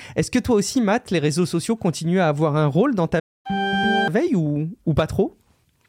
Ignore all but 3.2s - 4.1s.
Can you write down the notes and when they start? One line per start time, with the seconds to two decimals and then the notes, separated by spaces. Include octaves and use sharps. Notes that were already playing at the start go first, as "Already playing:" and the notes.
3.50 G3 G5
3.73 G3
3.83 A3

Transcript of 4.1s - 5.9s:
veille ou, ou pas trop?